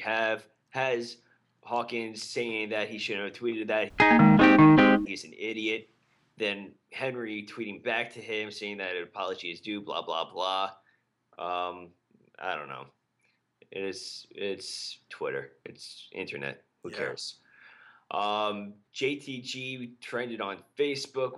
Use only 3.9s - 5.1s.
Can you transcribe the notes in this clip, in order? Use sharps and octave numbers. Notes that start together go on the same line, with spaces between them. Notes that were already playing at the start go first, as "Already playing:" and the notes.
D#4 G#4
A#3
D#3 G#3
G#3 C4 D#4 G4
D#3 D#4
G#3 C4 G4